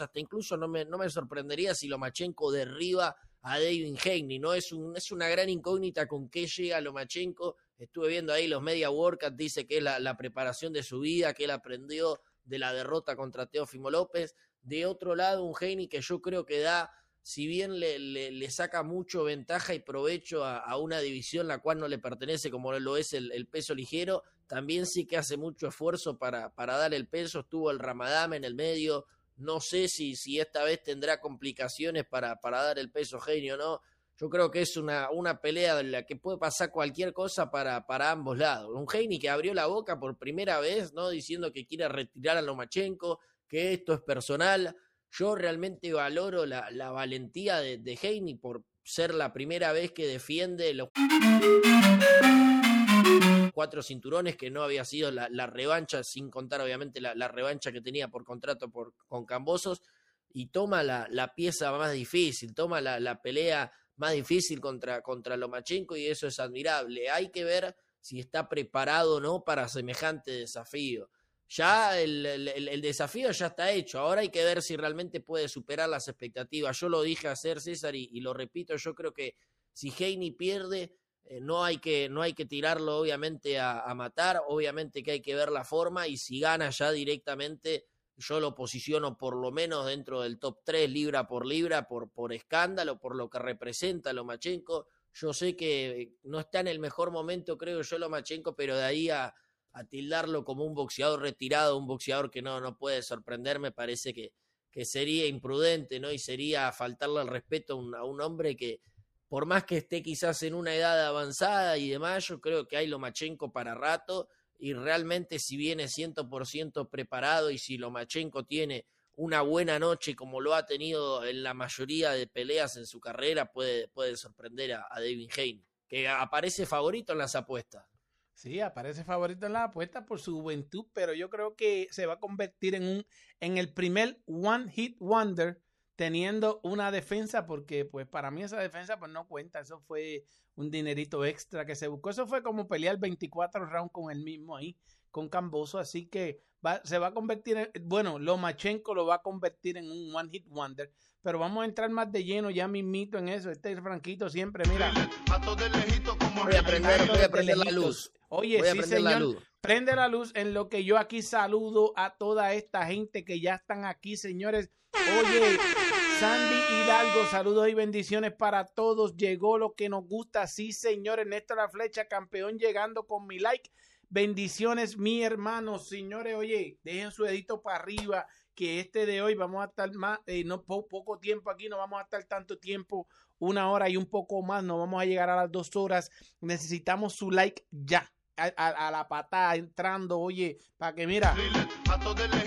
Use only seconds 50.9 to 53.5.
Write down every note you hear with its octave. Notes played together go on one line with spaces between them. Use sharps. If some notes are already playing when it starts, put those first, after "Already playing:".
C#4
D#4
A3
G#4
A#3
G3
C#5
C4
A#3
G#3
F#4
F#3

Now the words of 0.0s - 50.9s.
Hasta incluso no me, no me sorprendería si Lomachenko derriba a David Haney. ¿no? Es, un, es una gran incógnita con qué llega Lomachenko. Estuve viendo ahí los media workouts, dice que es la, la preparación de su vida, que él aprendió de la derrota contra Teófimo López. De otro lado, un Haney que yo creo que da si bien le, saca mucho ventaja y provecho a, una división la cual no le pertenece como lo es el, peso ligero, también sí que hace mucho esfuerzo para, para dar el peso, estuvo el Ramadán en el medio, no sé si, si esta vez tendrá complicaciones para, para dar el peso genio o no, yo creo que es una, una pelea en la que puede pasar cualquier cosa para, para ambos lados. Un Heini que abrió la boca por primera vez, ¿no? Diciendo que quiere retirar a Lomachenko, que esto es personal. Yo realmente valoro la, valentía de, de por ser la primera vez que defiende los